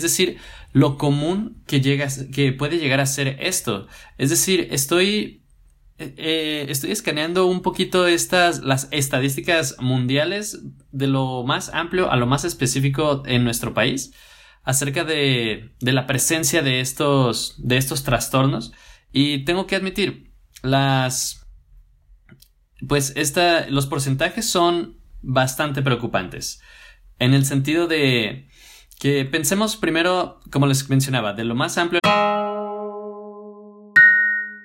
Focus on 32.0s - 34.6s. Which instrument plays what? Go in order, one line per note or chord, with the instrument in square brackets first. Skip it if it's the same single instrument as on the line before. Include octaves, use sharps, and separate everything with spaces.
[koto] G#3 E5
[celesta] F#6 A#6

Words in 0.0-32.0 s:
es decir, lo común que llega, que puede llegar a ser esto. Es decir, estoy, eh, estoy escaneando un poquito estas, las estadísticas mundiales de lo más amplio a lo más específico en nuestro país acerca de, de la presencia de estos, de estos trastornos. Y tengo que admitir, las, pues esta, los porcentajes son bastante preocupantes. En el sentido de que pensemos primero, como les mencionaba, de lo más amplio